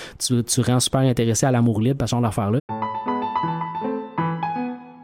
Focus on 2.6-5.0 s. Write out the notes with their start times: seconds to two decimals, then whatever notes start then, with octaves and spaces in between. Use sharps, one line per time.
2.69 A2 A5
2.82 B5
2.95 A5
3.06 G#3 B3 B5
3.22 A5
3.36 B5
3.43 E3 A5
3.61 B5
3.75 A5
3.81 A3 C4
4.18 E3 B5
4.43 G#5
4.56 B3